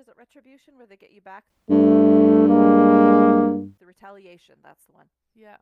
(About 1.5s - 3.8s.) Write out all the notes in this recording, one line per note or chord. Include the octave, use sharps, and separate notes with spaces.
G2 A3
G#3 A#3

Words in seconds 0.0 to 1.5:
Is it retribution where they get you back?